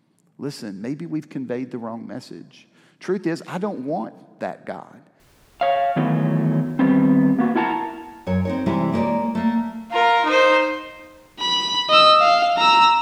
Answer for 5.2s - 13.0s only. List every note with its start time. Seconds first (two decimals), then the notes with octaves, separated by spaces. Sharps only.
5.61 C#5 F5
5.96 D#3 E3 F#3 A3 B3
6.79 D#3 E3 G3 B3 C4
7.39 A#3 B3 F#4
7.55 E4 A#4 F#5 A5 A#5
8.27 F#2 C#5
8.45 C4 D#4 C#5
8.66 C3 E3 G3 G#3 E4
8.92 G#3 A#3 A#4 C#5 D5
9.35 A3 A#3
9.92 F4 A#4
10.25 D#4 C5
11.40 B5
11.90 D#5 E6
12.20 F5
12.58 A#5 E6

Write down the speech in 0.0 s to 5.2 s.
Listen, maybe we've conveyed the wrong message. Truth is, I don't want that God.